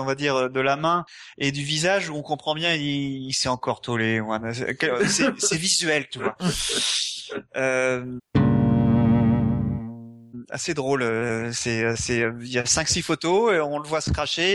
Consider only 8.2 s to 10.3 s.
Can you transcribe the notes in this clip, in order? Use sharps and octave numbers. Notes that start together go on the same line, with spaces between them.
C#2 G2 A#2 C#3